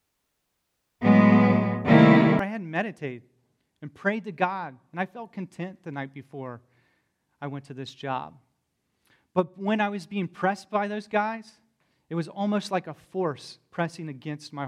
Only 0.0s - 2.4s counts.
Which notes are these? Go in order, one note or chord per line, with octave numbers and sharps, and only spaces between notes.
A2 F#3 G#3 B3
C3 D#3 G3 A3 A#3 E4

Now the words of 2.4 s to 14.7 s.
I had meditated and prayed to God, and I felt content the night before I went to this job. But when I was being pressed by those guys, it was almost like a force pressing against my